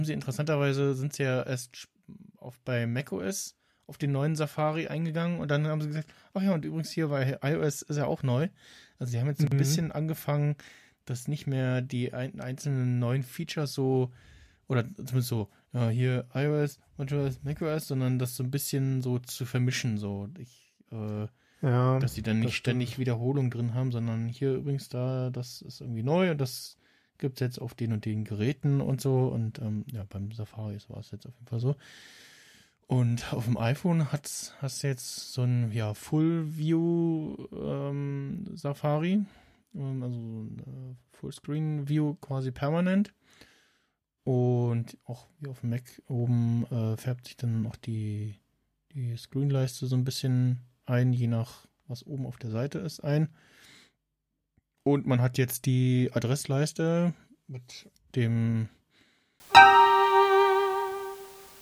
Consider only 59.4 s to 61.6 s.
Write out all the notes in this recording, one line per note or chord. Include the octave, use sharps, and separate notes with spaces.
G4 G5 A#5 D#6 E6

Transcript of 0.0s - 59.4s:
sie interessanterweise, sind sie ja erst auf bei macOS auf den neuen Safari eingegangen und dann haben sie gesagt, ach ja, und übrigens hier bei iOS ist ja auch neu. Also sie haben jetzt so ein Mhm. bisschen angefangen, dass nicht mehr die ein, einzelnen neuen Features so, oder zumindest so, ja, hier iOS, WatchOS, macOS, sondern das so ein bisschen so zu vermischen, so. Ich, äh, Ja. dass sie dann nicht ständig. Wiederholung drin haben, sondern hier übrigens da, das ist irgendwie neu und das gibt's jetzt auf den und den Geräten und so und ähm, ja, beim Safari war es jetzt auf jeden Fall so. Und auf dem iPhone hat's, hast du jetzt so ein ja, Full View ähm, Safari, ähm, also ein äh, Fullscreen View quasi permanent. Und auch wie auf dem Mac oben äh, färbt sich dann auch die, die Screenleiste so ein bisschen ein, je nach was oben auf der Seite ist, ein. Und man hat jetzt die Adressleiste mit dem